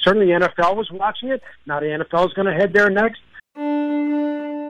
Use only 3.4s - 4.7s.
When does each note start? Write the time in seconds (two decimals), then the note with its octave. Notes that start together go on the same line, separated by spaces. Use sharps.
3.56 D4
4.06 D4